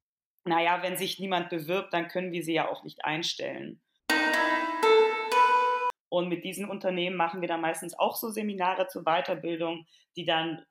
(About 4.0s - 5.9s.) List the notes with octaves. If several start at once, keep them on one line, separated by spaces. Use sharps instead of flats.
D#4
E4
A4
B4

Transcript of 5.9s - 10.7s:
Und mit diesen Unternehmen machen wir dann meistens auch so Seminare zur Weiterbildung, die dann